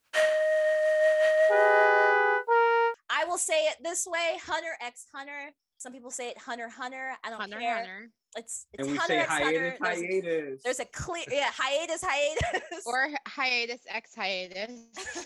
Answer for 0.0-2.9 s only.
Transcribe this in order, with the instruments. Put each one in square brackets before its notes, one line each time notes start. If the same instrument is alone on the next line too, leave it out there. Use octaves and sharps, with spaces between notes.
[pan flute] D#5
[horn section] G4 G#4 B4
A#4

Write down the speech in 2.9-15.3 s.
I will say it this way: Hunter x Hunter. Some people say it Hunter Hunter. I don't Hunter care. Hunter. It's it's And we Hunter say x Hunter. hiatus, There's, hiatus. there's a clear yeah hiatus hiatus. Or hiatus x hiatus.